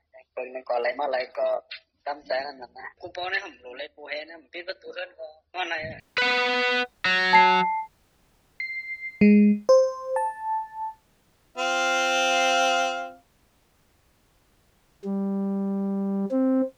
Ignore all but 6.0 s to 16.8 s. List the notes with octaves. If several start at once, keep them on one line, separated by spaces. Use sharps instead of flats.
B4 F#5
F#3
A5 C7
C7
G#3
C5
A5
C4 F4 F5
G3
C4